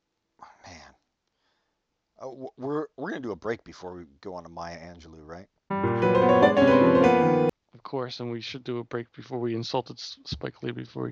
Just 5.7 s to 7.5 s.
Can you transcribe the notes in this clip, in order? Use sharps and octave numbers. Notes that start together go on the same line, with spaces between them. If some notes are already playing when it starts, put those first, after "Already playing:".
Already playing: G3
A#2
F#3 B4
C5
B3
C#5
G#3 D4 D5
C#4 C#5
C3
B4
C4 C5
F3
B4
C5
A#3 B3 B4
D#3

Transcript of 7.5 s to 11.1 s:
Of course, and we should do a break before we insulted Spike Lee before we